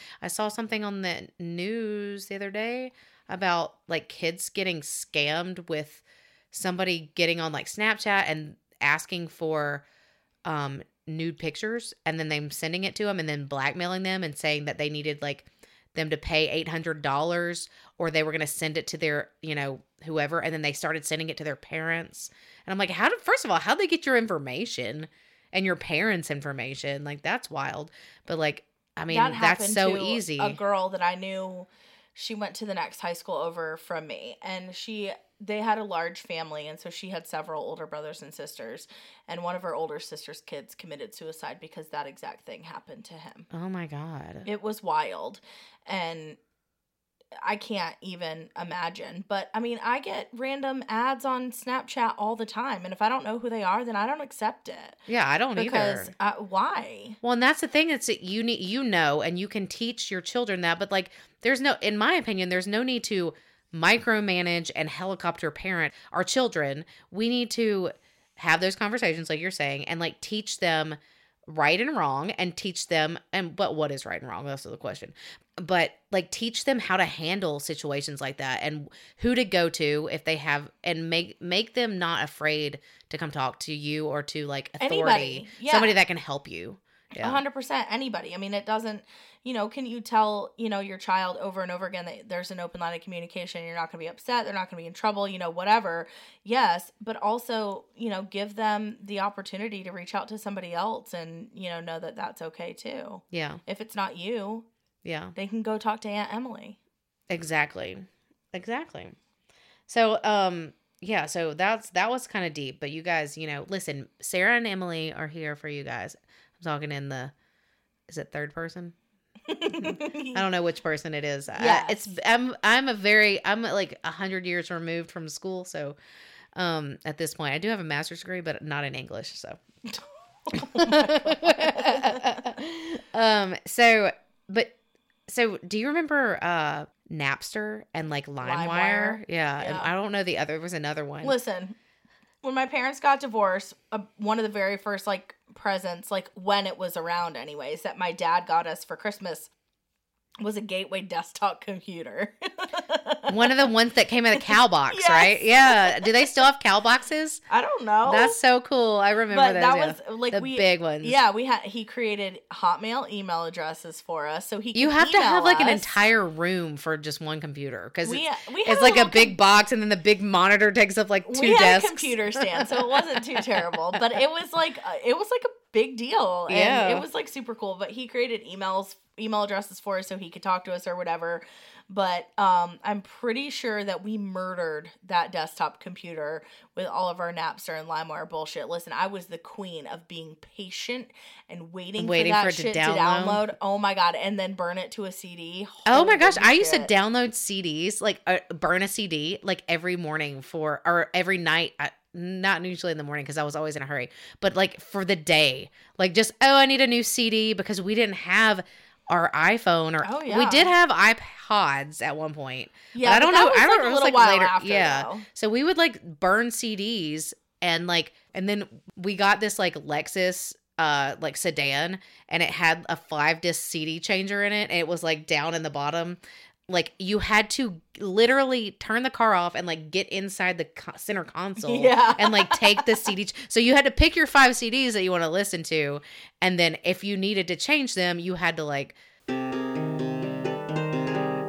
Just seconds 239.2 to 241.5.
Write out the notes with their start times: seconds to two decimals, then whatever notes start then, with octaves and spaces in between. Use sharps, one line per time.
239.28 C3 G4 A4
239.52 C3 G#4 A#4
239.75 D#3
239.99 C3
240.22 G3
240.44 G3 A4 B4
240.69 D#3
240.76 A#4 C5
240.93 C3
241.07 G#4 A#4
241.15 G3